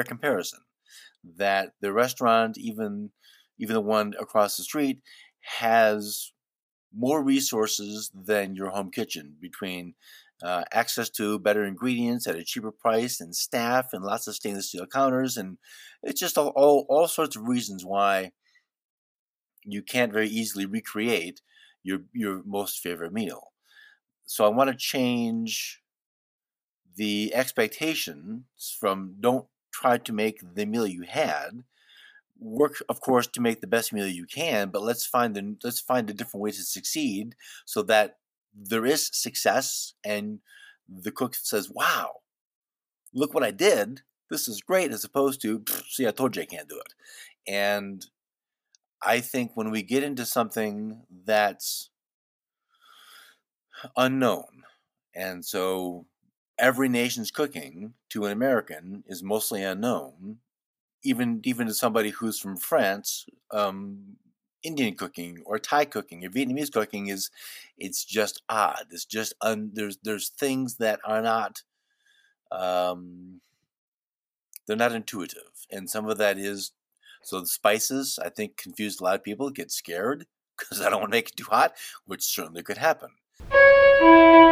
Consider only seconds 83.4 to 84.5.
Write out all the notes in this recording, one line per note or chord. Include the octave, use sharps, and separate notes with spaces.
C#5
E4